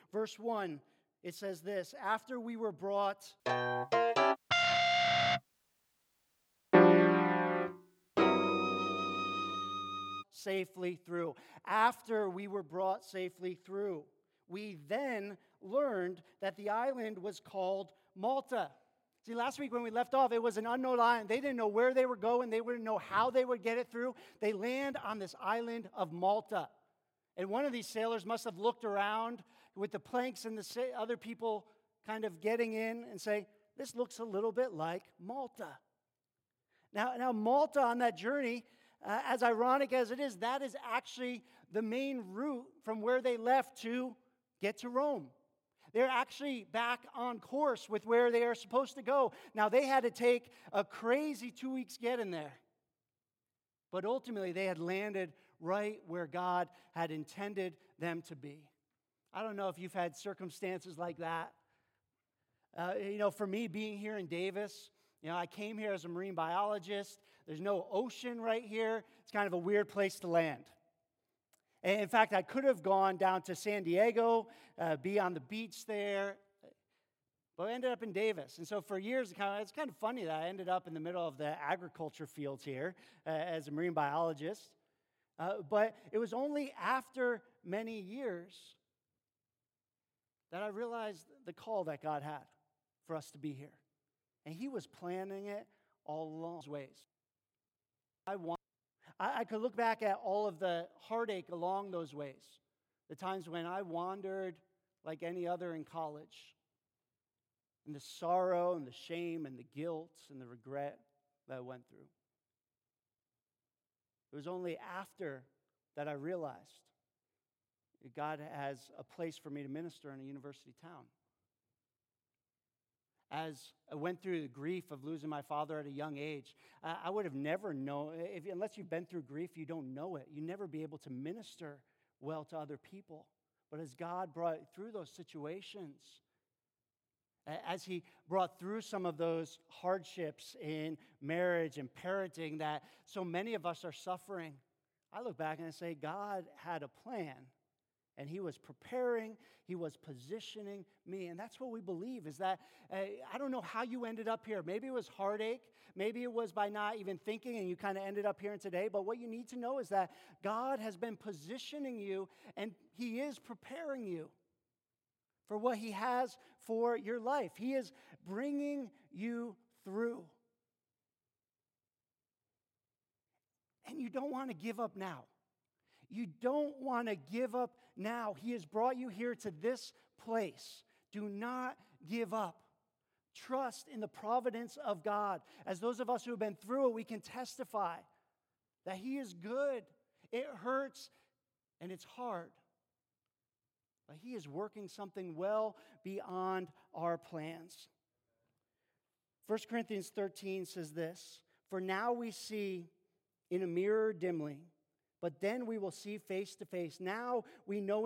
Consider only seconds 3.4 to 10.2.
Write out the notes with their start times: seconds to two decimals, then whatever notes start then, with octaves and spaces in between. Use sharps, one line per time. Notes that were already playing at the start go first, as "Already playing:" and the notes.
3.46 B2 G5
3.92 A#3 F4
4.16 C#4 D4 E4 G4
4.51 C2 F5
6.73 F3 G3 D4 F#4
8.17 G2 F#3 C4 E4 A#4 D#6